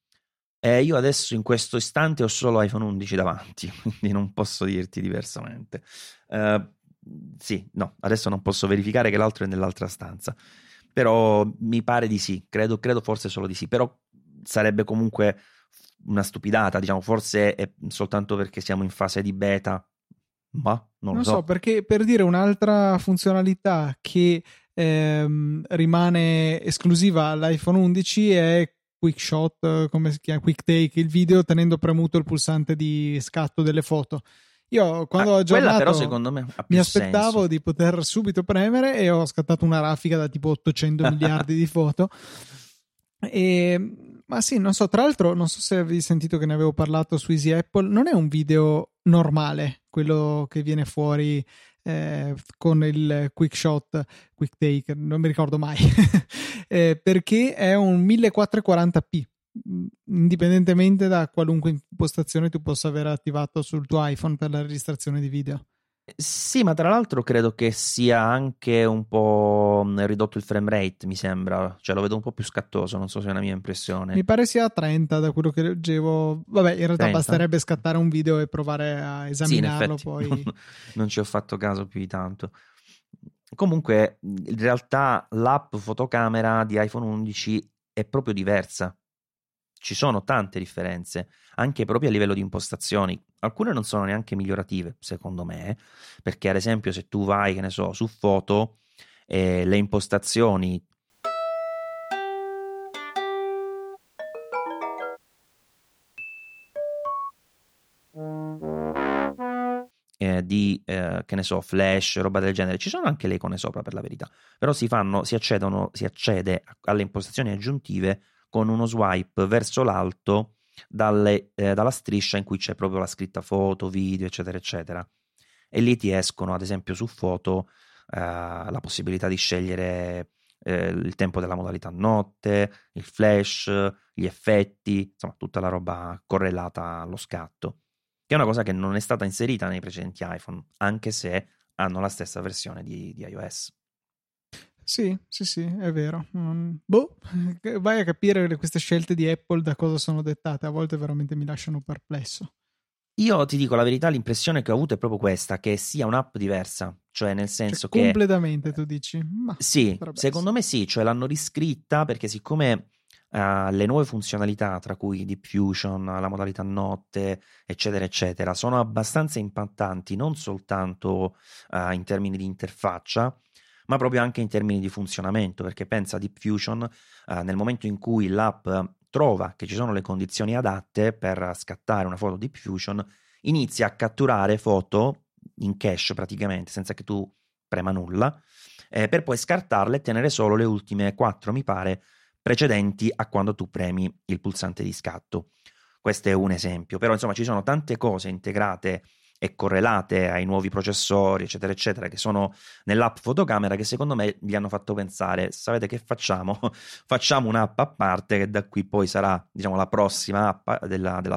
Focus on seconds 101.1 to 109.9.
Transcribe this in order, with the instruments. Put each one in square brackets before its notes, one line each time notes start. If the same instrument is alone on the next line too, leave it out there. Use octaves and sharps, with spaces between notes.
[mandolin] E5
G4
D4
G4
[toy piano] D#5
A#4
B4 G#5 B5
E4 D5
G#4 D#5 E5 F#5 A#5
B4 D5 F#5
[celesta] E7
D5
C#6
[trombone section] D#3
D#2
C#2
B3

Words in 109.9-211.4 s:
eh, di, eh, che ne so, flash, roba del genere, ci sono anche le icone sopra per la verità, però si fanno, si accedono, si accede alle impostazioni aggiuntive con uno swipe verso l'alto dalle, eh, dalla striscia in cui c'è proprio la scritta foto, video, eccetera, eccetera. E lì ti escono, ad esempio, su foto la possibilità di scegliere eh, il tempo della modalità notte, il flash, gli effetti, insomma tutta la roba correlata allo scatto, che è una cosa che non è stata inserita nei precedenti iPhone, anche se hanno la stessa versione di, di iOS. Sì, sì, sì, è vero. Um, boh, vai a capire queste scelte di Apple da cosa sono dettate, a volte veramente mi lasciano perplesso. Io ti dico la verità, l'impressione che ho avuto è proprio questa, che sia un'app diversa, cioè nel senso cioè, che... Completamente, tu dici? Ma sì, secondo me sì, cioè l'hanno riscritta perché siccome uh, le nuove funzionalità, tra cui diffusion, la modalità notte, eccetera, eccetera, sono abbastanza impattanti non soltanto uh, in termini di interfaccia, ma proprio anche in termini di funzionamento, perché pensa diffusion uh, nel momento in cui l'app trova che ci sono le condizioni adatte per scattare una foto Deep Fusion, inizia a catturare foto in cache praticamente, senza che tu prema nulla, eh, per poi scartarle e tenere solo le ultime quattro, mi pare, precedenti a quando tu premi il pulsante di scatto. Questo è un esempio, però insomma ci sono tante cose integrate e correlate ai nuovi processori, eccetera, eccetera, che sono nell'app fotocamera che secondo me gli hanno fatto pensare, sapete che facciamo? facciamo un'app a parte che da qui poi sarà, diciamo, la prossima app della, della